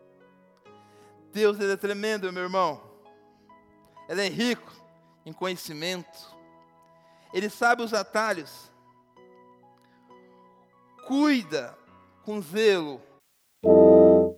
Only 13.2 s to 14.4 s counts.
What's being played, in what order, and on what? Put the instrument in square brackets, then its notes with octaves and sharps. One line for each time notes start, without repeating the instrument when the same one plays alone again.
[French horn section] F2 G3 E4 A4 D#5